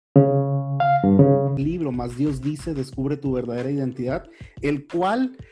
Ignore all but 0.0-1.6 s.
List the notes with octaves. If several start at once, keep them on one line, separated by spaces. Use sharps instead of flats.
C#3
F5
G2
C#3